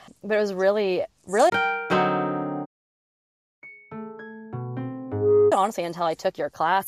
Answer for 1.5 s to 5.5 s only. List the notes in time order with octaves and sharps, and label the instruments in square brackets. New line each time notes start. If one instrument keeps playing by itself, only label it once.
[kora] A#4 G5
D3 F#3 C4 D#4
[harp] C#7
A3
G#6
B2
C4
G#2